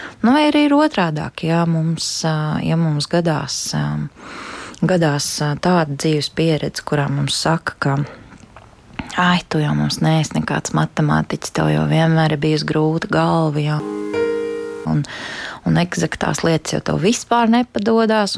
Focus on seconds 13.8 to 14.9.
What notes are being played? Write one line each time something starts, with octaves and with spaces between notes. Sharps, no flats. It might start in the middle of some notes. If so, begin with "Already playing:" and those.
Already playing: D#3 G#3 G#4
A#4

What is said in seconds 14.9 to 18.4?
un, un eksaktās lietas jau tev vispār nepadodas.